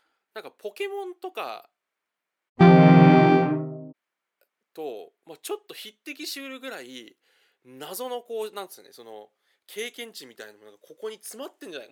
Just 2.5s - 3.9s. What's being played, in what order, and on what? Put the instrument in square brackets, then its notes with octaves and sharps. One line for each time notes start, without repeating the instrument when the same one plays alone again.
[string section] C3 D#3 [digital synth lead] F3 [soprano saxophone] G4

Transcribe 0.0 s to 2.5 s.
なんかポケモンとか